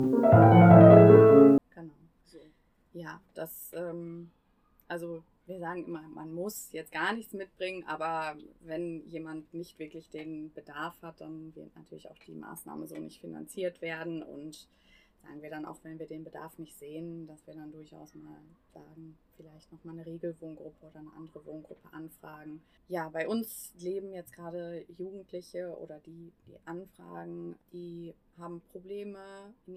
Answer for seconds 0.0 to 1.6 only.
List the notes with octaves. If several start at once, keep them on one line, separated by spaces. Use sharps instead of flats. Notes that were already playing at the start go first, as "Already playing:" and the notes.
Already playing: C3
A#3
E5
A2 F5
G5
F3 F#5
F5
A2 E5
D#5
G#3 E5
A3
C#3